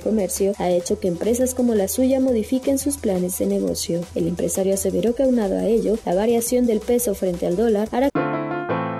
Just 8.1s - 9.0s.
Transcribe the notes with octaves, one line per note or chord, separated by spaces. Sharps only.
D3 A3 C4 F4
E4
F4
A2 E3 A3 C4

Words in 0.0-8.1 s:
Comercio ha hecho que empresas como la suya modifiquen sus planes de negocio. El empresario aseveró que aunado a ello, la variación del peso frente al dólar hará